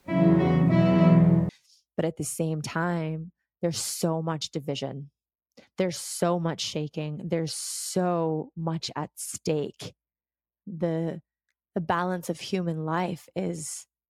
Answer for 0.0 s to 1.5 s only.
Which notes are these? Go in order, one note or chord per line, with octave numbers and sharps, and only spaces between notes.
E2 C#3 F#3 E4
F#4
E2 B2 F#3 E4